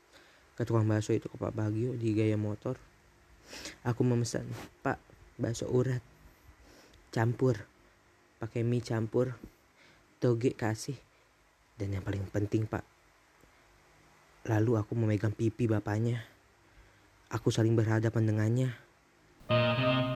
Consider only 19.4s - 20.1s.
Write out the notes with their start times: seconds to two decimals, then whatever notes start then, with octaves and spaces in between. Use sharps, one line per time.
19.50 A#2 D#5
19.78 C3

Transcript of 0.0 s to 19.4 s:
ke tukang bakso itu ke Pak Bagio di Gaya Motor. Aku memesan Pak bakso urat campur pakai mie campur toge kasih. Dan yang paling penting Pak lalu aku memegang pipi bapaknya. Aku saling berhadapan dengannya.